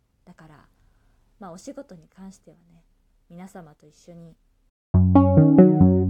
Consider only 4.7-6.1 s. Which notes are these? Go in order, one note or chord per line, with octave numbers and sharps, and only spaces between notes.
F#2
C#4
D#3
F#3
F#2